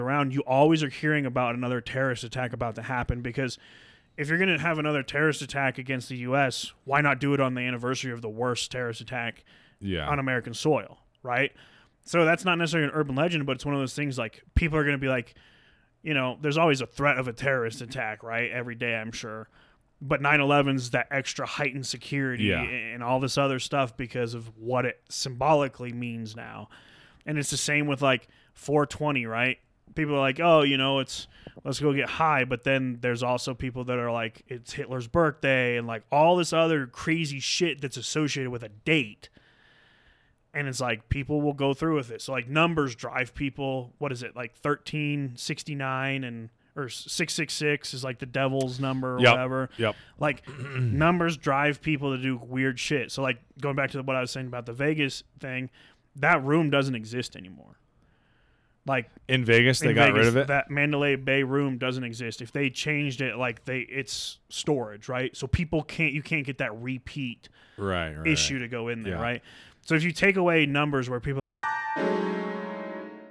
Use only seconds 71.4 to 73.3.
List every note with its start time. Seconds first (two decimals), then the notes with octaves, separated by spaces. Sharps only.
71.63 A5 A#5 D6 F#6 G6 A#6
71.96 F#3 G#3 A3 C#4 D#4 E4